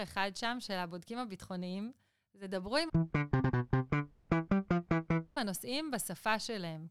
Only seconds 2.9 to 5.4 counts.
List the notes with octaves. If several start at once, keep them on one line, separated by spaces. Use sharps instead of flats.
E3
D3
C3
C3
B2
C3
D3
E3
G3
F3
E3
E3